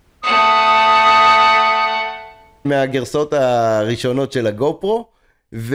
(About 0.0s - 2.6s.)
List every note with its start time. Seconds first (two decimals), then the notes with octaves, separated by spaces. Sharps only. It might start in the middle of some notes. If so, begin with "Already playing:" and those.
0.23 A3 F#5 D#6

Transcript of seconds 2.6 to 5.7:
מהגרסאות הראשונות של הגו פרו. ו...